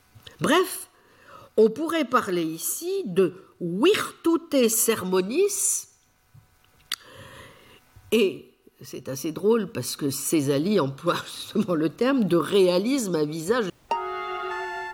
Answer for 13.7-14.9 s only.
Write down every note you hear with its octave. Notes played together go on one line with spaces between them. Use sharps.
F#4 G#4 F5 A#5
A5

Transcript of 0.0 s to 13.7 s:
Bref, on pourrait parler ici de virtute sermonis et c'est assez drôle parce que Césali emploie justement le terme de réalisme à visage